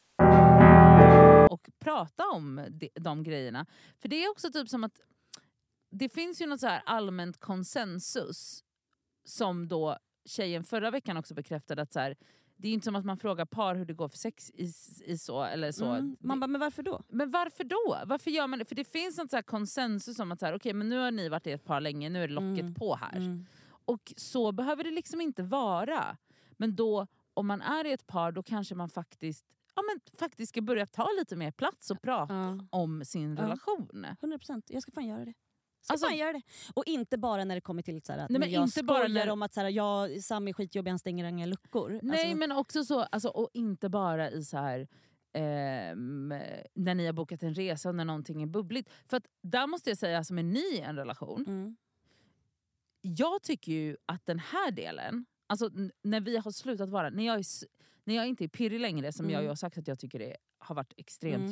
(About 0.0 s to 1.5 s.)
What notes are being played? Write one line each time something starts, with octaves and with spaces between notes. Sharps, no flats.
E2 B2 G3
E2 B2 G3
E3 A3 D4 G4